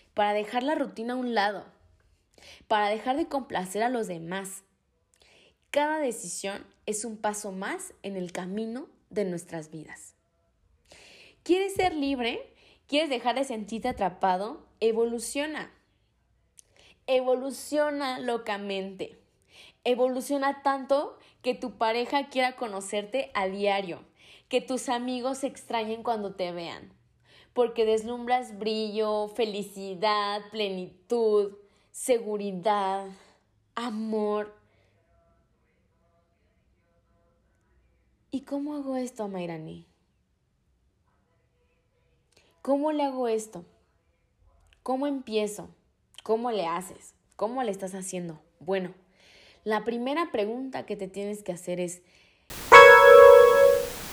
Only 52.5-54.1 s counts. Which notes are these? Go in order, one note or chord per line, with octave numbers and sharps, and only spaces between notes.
A#4 B4 C#5 C#6 E6 G#6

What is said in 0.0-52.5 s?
para dejar la rutina a un lado, para dejar de complacer a los demás. Cada decisión es un paso más en el camino de nuestras vidas. ¿Quieres ser libre? ¿Quieres dejar de sentirte atrapado? Evoluciona. Evoluciona locamente. Evoluciona tanto que tu pareja quiera conocerte a diario, que tus amigos se extrañen cuando te vean, porque deslumbras brillo, felicidad, plenitud, seguridad, amor. ¿Y cómo hago esto, Mayrani? ¿Cómo le hago esto? ¿Cómo empiezo? ¿Cómo le haces? ¿Cómo le estás haciendo? Bueno, la primera pregunta que te tienes que hacer es,